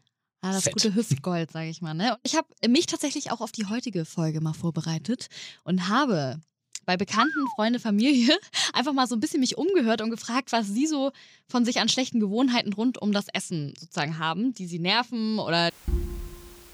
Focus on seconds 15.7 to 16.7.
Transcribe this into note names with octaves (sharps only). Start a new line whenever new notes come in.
F4